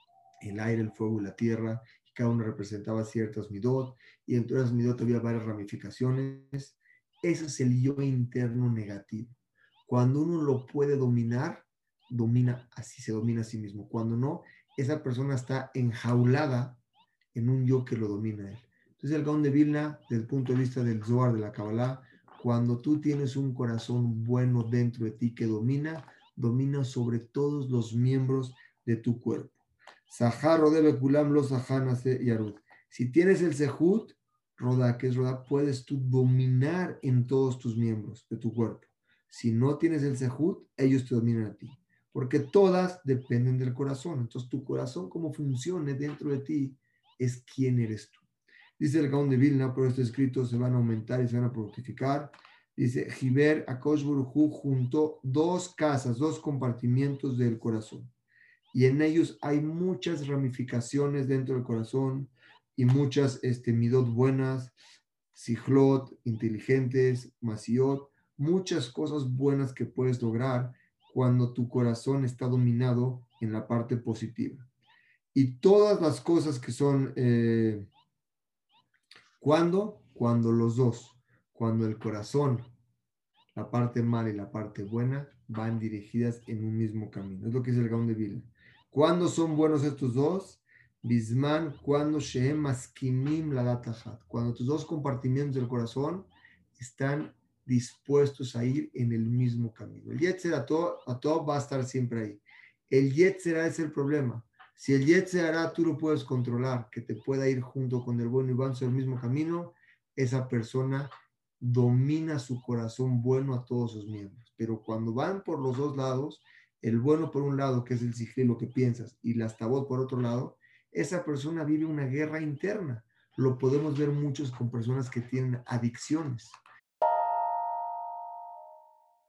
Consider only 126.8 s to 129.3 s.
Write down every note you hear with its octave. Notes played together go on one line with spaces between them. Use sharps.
D#5 F5 A5 A#5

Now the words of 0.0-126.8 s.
el aire, el fuego y la tierra, y cada uno representaba ciertas midot, y en todas las midot había varias ramificaciones. Ese es el yo interno negativo. Cuando uno lo puede dominar, domina así, se domina a sí mismo. Cuando no, esa persona está enjaulada en un yo que lo domina a él. Entonces el Gaon de Vilna, desde el punto de vista del Zohar, de la Kabbalah, cuando tú tienes un corazón bueno dentro de ti que domina, domina sobre todos los miembros de tu cuerpo. Sahar debe kulam los yarud. Si tienes el sehut, roda, que es roda, puedes tú dominar en todos tus miembros de tu cuerpo. Si no tienes el sehut, ellos te dominan a ti. Porque todas dependen del corazón. Entonces, tu corazón, cómo funcione dentro de ti, es quién eres tú. Dice el Gaón de Vilna, por este escrito se van a aumentar y se van a fructificar. Dice, Jiber Akoshburuhu juntó dos casas, dos compartimientos del corazón y en ellos hay muchas ramificaciones dentro del corazón y muchas este, midot buenas, sijlot, inteligentes, masiot, muchas cosas buenas que puedes lograr cuando tu corazón está dominado en la parte positiva. Y todas las cosas que son, eh, ¿cuándo? Cuando los dos, cuando el corazón, la parte mala y la parte buena, van dirigidas en un mismo camino. Es lo que es el Gaón de Vilna. ¿Cuándo son buenos estos dos? Bisman, cuando Shehem Maskimim la Cuando tus dos compartimientos del corazón están dispuestos a ir en el mismo camino. El Yetzer a todo, a todo va a estar siempre ahí. El Yetzer es el problema. Si el Yetzer tú lo puedes controlar, que te pueda ir junto con el bueno y van sobre el mismo camino, esa persona domina su corazón bueno a todos sus miembros. Pero cuando van por los dos lados, el bueno por un lado, que es el sigli, lo que piensas, y la tabot por otro lado, esa persona vive una guerra interna. Lo podemos ver muchos con personas que tienen adicciones.